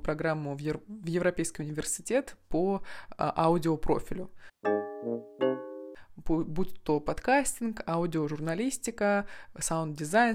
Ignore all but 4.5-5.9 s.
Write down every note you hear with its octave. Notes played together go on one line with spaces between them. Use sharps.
G#2 D4 G#4 D#5
A#2
C3 D#4 G4 C5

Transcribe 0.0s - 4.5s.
программу в, Ев- в Европейский университет по а, аудиопрофилю.